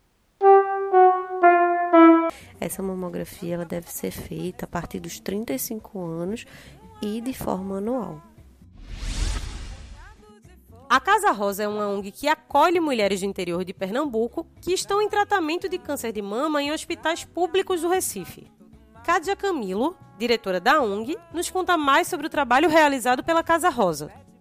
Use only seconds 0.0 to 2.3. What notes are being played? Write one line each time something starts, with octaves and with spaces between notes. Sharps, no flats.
G4
F#4
F4
E4